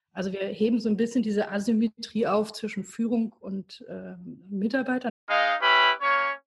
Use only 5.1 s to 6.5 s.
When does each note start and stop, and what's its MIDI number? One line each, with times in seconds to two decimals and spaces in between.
5.29 5.54 56
5.29 5.54 63
5.29 5.54 75
5.29 5.54 77
5.61 5.92 61
5.61 5.92 64
5.61 5.92 67
5.61 5.92 71
5.61 5.92 83
6.00 6.30 58
6.00 6.30 61
6.00 6.30 73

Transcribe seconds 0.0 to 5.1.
Also wir heben so ein bisschen diese Asymmetrie auf zwischen Führung und äh, Mitarbeiter.